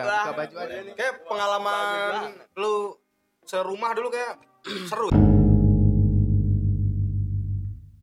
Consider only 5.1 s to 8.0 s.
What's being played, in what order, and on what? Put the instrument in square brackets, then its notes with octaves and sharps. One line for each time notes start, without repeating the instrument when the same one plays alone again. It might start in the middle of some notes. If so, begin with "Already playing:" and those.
[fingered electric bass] G1 D#2 G#2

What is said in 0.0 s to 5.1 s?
buka baju aja. Kayak pengalaman lu serumah dulu kayak seru